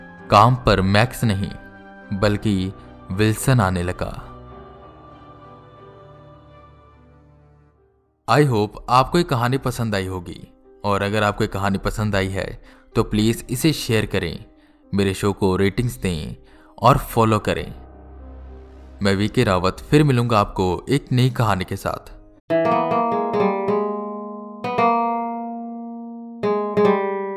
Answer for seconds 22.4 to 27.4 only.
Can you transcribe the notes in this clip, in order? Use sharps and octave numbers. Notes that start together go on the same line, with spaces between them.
E3
A#3
B3
A#3
G#3
G#3
G3
G#3
B3
A#3
G#3
G#3
G3